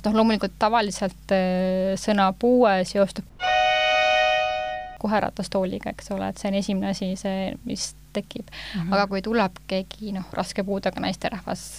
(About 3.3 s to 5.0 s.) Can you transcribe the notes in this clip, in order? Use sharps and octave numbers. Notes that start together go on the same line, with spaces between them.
D#5 F#5